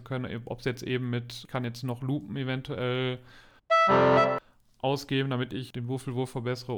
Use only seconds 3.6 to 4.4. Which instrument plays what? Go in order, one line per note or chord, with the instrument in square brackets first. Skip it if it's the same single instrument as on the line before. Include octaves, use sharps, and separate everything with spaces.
[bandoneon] E5
F2 C3 G3
E5